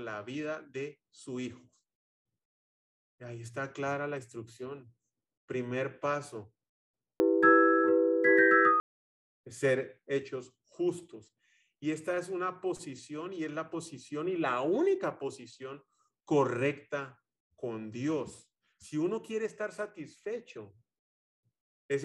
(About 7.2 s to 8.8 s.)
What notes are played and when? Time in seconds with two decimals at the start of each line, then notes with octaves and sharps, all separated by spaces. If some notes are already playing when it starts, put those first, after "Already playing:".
Already playing: E4 G4 B4
7.42 E4 G4 B4 E6 G#6
7.84 E4 G4 B4
8.24 E4 G4 B4 G#6 B6
8.37 G6 A#6
8.51 E6 G#6
8.65 D#6